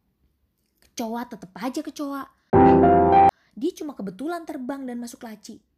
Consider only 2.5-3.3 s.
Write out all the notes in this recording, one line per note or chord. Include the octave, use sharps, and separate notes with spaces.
F2 E3 G3 G5
F5
G5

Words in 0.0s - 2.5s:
Kecoa tetap aja kecoa.